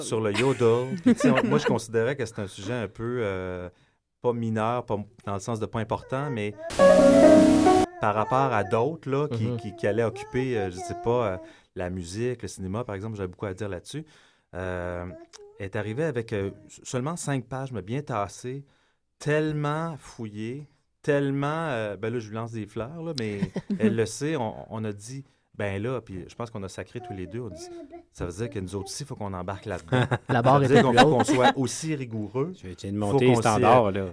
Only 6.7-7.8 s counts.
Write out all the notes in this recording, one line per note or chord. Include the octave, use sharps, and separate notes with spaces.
F#3 C#5
D#5
C#4 C#5
C#3 E5
D#4 D#5
F#2
F#4 F#5